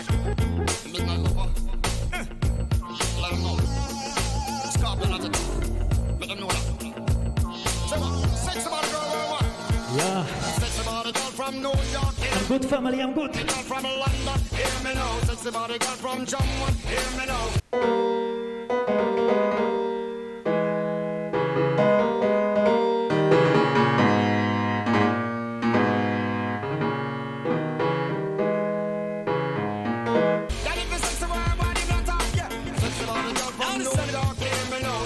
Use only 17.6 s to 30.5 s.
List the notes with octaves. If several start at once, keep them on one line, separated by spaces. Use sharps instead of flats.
B3
G3 A#3
B3
G#3 B3
G3 A#3
A#3
G#3 B3
G#3
G3 A#3
E3 G#3
C#3 E3
C#3 E3
G#3 B3
G3 A#3
G#3 B3
G#3
G3 A#3
D#3 G3
C#3 E3
D#3
A#2 C#3
A#2 C#3
G#2 B2
A#2
G#2
A#2
A#2
G#2 B2
C#3
D#3
A#2 C#3
E3
B2 D#3
C#3 E3
D#3 G3
E3 G#3
C#3 E3
G#2
A#2
A#3
E3 G#3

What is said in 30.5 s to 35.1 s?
That if it's sexy boy, body not talk, yeah. Sexy body girl from New York, hear me now.